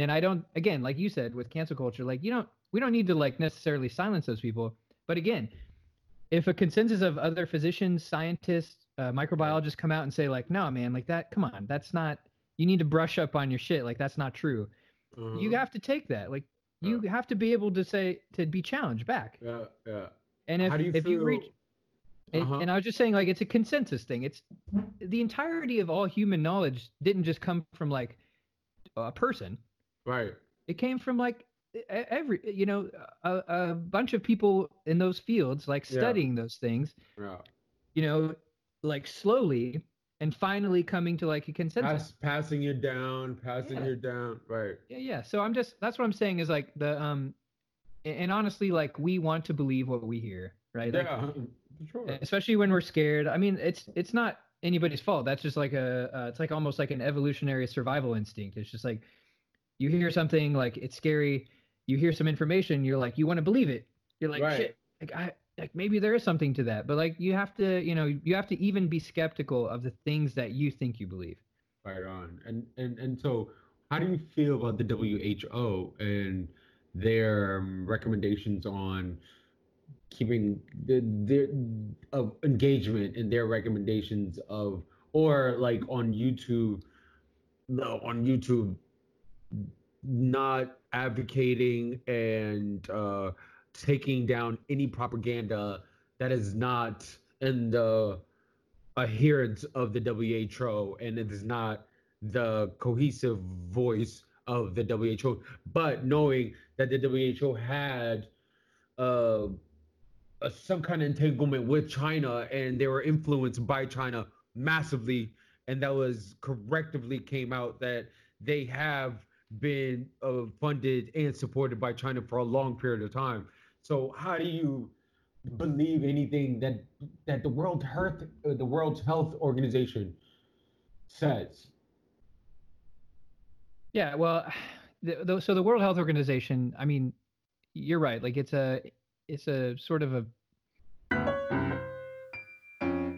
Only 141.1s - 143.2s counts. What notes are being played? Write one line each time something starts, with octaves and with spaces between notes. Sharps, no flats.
F#1 D2 B3 F#6 B6
C#5
C2 F#2 C3
C5
D7
F2 C#4 D7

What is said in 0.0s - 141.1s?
And I don't again, like you said with cancel culture, like you don't we don't need to like necessarily silence those people. But again, if a consensus of other physicians, scientists, uh, microbiologists come out and say like, no, man, like that, come on, that's not. You need to brush up on your shit. Like that's not true. Mm-hmm. You have to take that. Like you yeah. have to be able to say to be challenged back. Yeah, yeah. And if you if feel... you reach, uh-huh. and I was just saying like it's a consensus thing. It's the entirety of all human knowledge didn't just come from like a person. Right. It came from like every you know a, a bunch of people in those fields like studying yeah. those things. Yeah. You know, like slowly and finally coming to like a consensus. Pass, passing it down, passing yeah. it down, right? Yeah, yeah. So I'm just that's what I'm saying is like the um, and honestly, like we want to believe what we hear, right? Like, yeah, sure. Especially when we're scared. I mean, it's it's not anybody's fault. That's just like a uh, it's like almost like an evolutionary survival instinct. It's just like you hear something like it's scary, you hear some information, you're like you want to believe it. You're like right. shit. Like I like maybe there is something to that but like you have to you know you have to even be skeptical of the things that you think you believe. Right on. And and and so how do you feel about the WHO and their um, recommendations on keeping the their of engagement in their recommendations of or like on youtube no on youtube not advocating and uh taking down any propaganda that is not in the adherence of the WHO and it is not the cohesive voice of the WHO. But knowing that the WHO had uh, a, some kind of entanglement with China and they were influenced by China massively, and that was correctively came out that they have been uh, funded and supported by China for a long period of time. So how do you believe anything that that the World Health uh, the World Health Organization says? Yeah, well, the, the, so the World Health Organization, I mean, you're right. Like it's a it's a sort of a